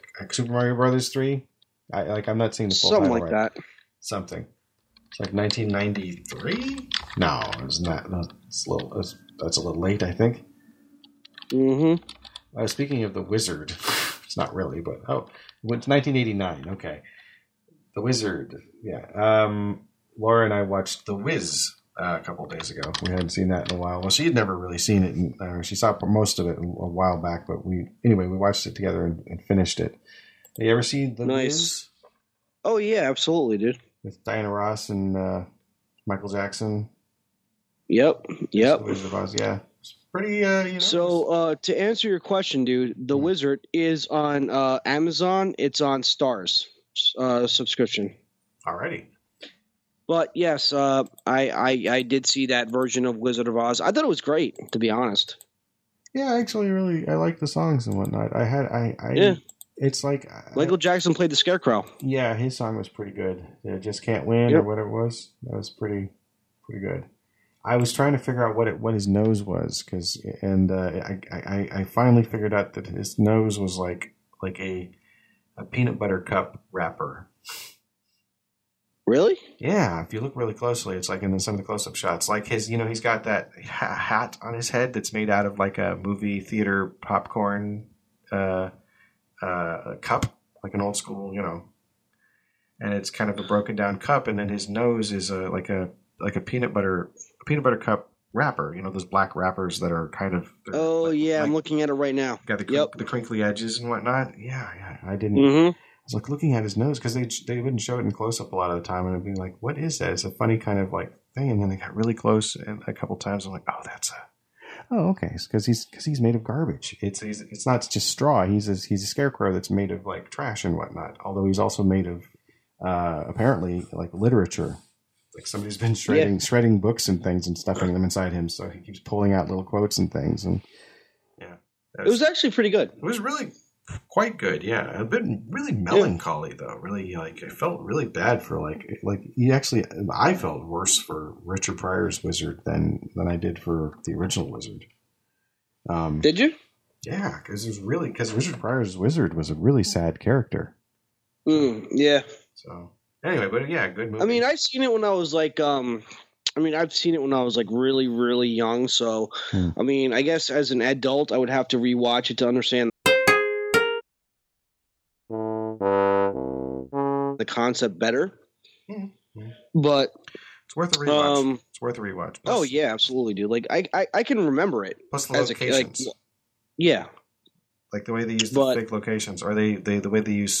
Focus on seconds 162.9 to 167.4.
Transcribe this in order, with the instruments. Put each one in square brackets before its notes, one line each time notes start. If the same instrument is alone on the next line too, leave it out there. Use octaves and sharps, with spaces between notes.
[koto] C5
G#4
A#4
[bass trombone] A2
G2
C2
C#3